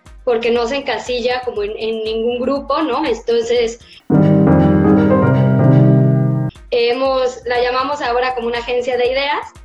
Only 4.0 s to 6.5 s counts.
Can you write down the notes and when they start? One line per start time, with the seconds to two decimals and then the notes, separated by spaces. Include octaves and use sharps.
4.10 G#2 D#3 G3
4.47 F2 D#3 G3
4.84 G#2 G3 G#4
4.97 A#4
5.10 C5
5.22 C3 G3 A#4
5.59 C3 D#3 G3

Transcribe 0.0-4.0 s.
porque no se encasilla como en, ningún grupo, ¿no? Entonces,